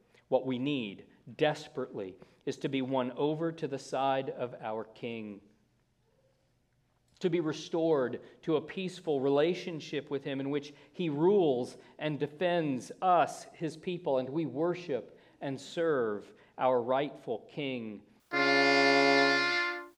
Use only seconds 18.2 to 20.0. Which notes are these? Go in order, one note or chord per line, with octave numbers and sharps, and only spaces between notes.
C#3 D4 F4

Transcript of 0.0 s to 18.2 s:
What we need desperately is to be won over to the side of our King to be restored to a peaceful relationship with Him in which He rules and defends us, His people, and we worship and serve our rightful King.